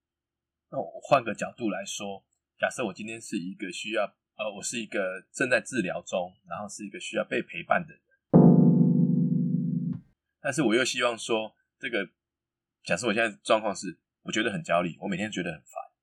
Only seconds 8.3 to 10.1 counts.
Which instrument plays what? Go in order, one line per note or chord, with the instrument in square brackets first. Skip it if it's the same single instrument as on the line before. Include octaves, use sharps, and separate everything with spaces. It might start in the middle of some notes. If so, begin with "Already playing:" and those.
[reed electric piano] D3 E3 F3 G3 A#3 B3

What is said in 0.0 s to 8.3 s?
那我换个角度来说，假设我今天是一个需要，呃，我是一个正在治疗中，然后是一个需要被陪伴的人，